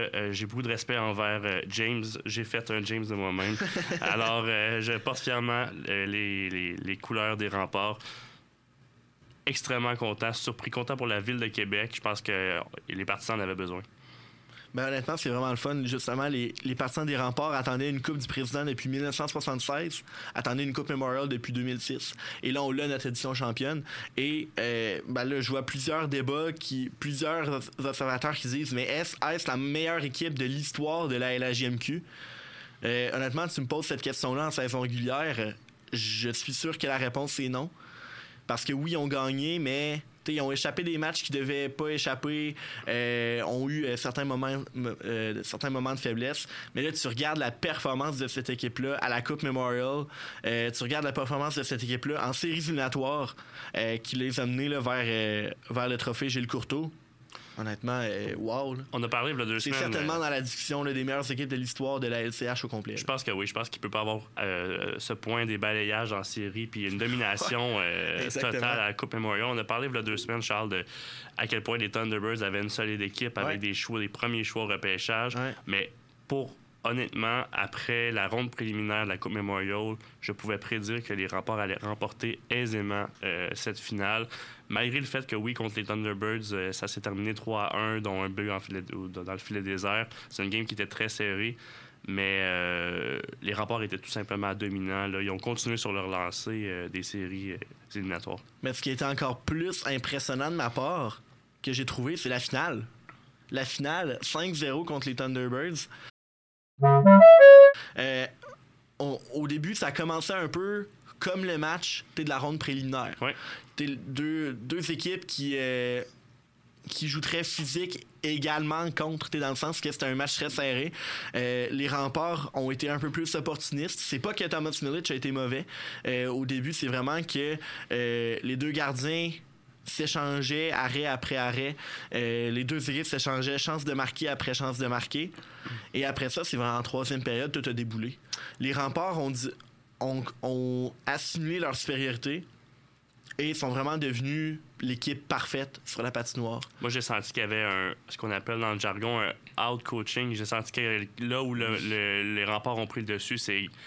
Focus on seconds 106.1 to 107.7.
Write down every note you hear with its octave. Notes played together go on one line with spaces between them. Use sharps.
C#3
G3
E5
C#5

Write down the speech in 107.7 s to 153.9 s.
Euh, au début, ça commençait un peu comme le match de la ronde préliminaire. Ouais. Deux, deux équipes qui, euh, qui jouent très physique également contre. Dans le sens que c'était un match très serré. Euh, les remparts ont été un peu plus opportunistes. C'est pas que Thomas Milic a été mauvais. au début, c'est vraiment que les deux gardiens s'échangeaient arrêt après arrêt. Euh, les deux équipes s'échangeaient chance de marquer après chance de marquer. Et après ça, c'est vraiment en troisième période, tout a déboulé. Les remparts ont, ont, assimilé leur supériorité et sont vraiment devenus l'équipe parfaite sur la patinoire. Moi, j'ai senti qu'il y avait un, ce qu'on appelle dans le jargon un out-coaching. J'ai senti que là où les remparts ont pris le dessus, c'est